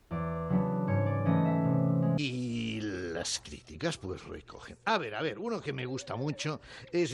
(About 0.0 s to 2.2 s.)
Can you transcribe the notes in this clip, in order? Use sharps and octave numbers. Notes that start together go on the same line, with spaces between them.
E2 D5
C#3 F#3 B3 D4
G#2 C#5
D5
E3 A3 C#4 D#5
E5
C3
G#3